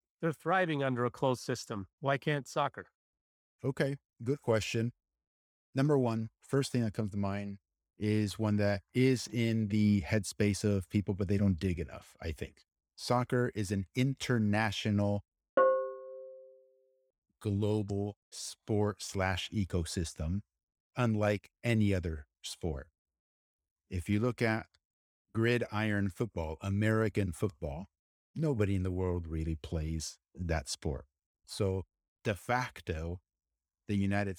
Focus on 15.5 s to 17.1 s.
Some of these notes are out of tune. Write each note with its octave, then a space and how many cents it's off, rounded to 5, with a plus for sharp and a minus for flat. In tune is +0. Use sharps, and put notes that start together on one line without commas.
G4 +0 C5 +0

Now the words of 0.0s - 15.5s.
they're thriving under a closed system. Why can't soccer? Okay, good question. Number one, first thing that comes to mind is one that is in the headspace of people, but they don't dig enough, I think. Soccer is an international,